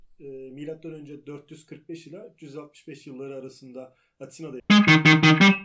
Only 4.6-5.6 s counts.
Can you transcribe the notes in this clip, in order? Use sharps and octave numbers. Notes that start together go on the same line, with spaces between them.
G#3
D#3
D#3
D#3
G3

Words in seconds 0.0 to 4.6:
e, milattan önce 445 ile 365 yılları arasında Atina'da